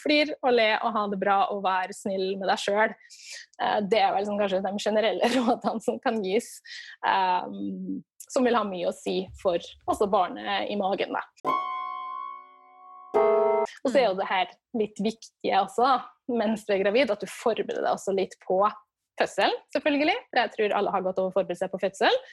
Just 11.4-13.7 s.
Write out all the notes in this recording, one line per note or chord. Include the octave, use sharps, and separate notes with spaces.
F#5 C6 C#6
A3 A#3 G#4 G5